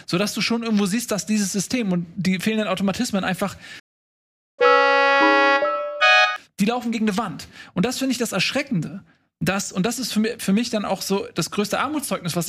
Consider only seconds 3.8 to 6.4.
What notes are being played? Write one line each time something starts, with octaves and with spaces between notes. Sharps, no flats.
C#4 B4 E6
D#4 G#4 B5
D5 E6
D#5 F#5 G#5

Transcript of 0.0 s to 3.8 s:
Sodass du schon irgendwo siehst, dass dieses System und die fehlenden Automatismen einfach,